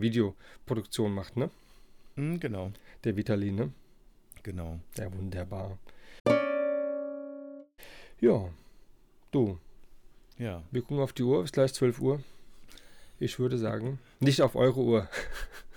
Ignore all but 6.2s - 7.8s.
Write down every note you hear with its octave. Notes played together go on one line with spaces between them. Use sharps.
C#4 D5